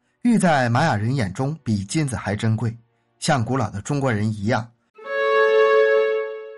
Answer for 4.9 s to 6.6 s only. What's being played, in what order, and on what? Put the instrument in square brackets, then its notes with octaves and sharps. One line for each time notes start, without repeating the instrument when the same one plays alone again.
[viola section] A4 C#5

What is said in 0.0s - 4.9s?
玉在玛雅人眼中比金子还珍贵，像古老的中国人一样，